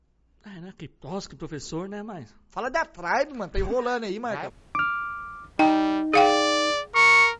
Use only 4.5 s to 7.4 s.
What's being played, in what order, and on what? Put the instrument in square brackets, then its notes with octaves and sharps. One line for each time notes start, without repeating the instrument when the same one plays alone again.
[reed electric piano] D6 F6
[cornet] G3 [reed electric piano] D#4 [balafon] G5
[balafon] G#4 F5 G5 [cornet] D5
[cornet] A#4 [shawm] C#6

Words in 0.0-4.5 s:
É, né? Que, nossa, que professor, né, mas... Fala da Tribe, mano. Tá enrolando aí, Vai, Marcão.